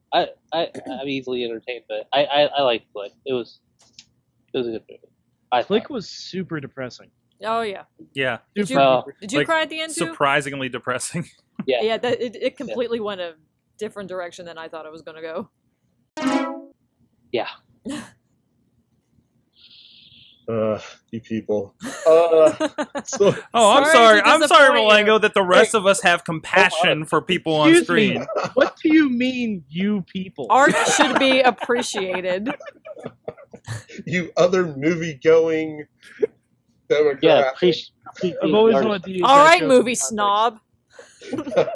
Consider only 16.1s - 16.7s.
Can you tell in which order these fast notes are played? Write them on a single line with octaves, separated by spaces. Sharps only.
D#4 C4 C#4 E4